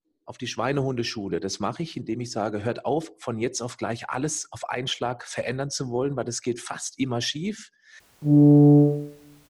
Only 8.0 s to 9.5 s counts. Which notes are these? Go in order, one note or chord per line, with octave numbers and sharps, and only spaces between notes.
D3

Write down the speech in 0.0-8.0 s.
auf die Schweinehundeschule. Das mache ich, indem ich sage, hört auf, von jetzt auf gleich alles auf einen Schlag verändern zu wollen, weil das geht fast immer schief,